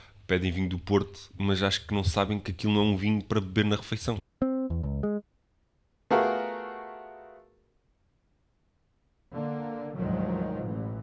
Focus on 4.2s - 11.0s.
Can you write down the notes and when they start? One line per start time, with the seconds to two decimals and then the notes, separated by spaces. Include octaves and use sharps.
4.42 C4
4.70 E2
4.83 C#2
5.03 G#3
6.11 A3 B3 F4 F#4 G#4 A#4
9.33 D3 A#3
9.96 D2 G#2 B2 D#3 F3 F#3
10.63 A1 E3